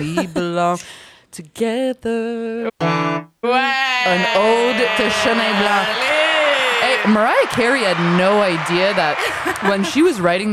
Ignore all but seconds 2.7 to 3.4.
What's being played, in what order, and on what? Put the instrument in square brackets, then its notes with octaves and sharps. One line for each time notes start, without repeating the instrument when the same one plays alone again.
[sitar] D3 E3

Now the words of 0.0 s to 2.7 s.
baby, we belong together.